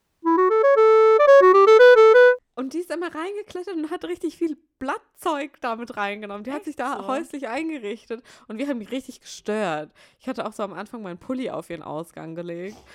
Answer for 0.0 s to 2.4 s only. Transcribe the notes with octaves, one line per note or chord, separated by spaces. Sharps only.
E4
F#4
A4
C#5
A4
D5
C#5
F#4
G4
A4
B4
A4
B4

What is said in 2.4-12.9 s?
Und die ist immer reingeklettert und hat richtig viel Blattzeug damit reingenommen. Die hat Echt sich da so? häuslich eingerichtet und wir haben die richtig gestört. Ich hatte auch so am Anfang meinen Pulli auf ihren Ausgang gelegt.